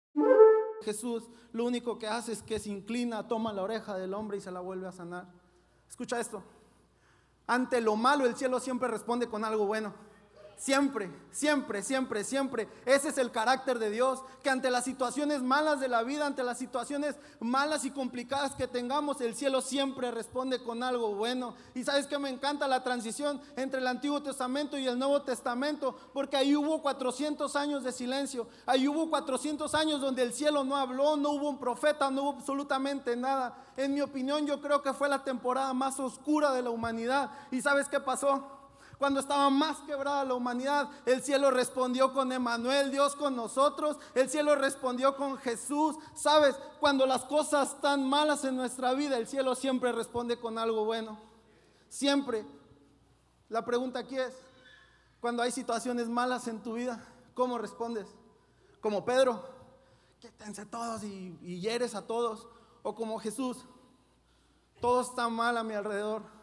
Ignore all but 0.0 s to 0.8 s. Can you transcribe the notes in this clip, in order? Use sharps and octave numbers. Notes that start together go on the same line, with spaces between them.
D4
A4
C5
G#4
A4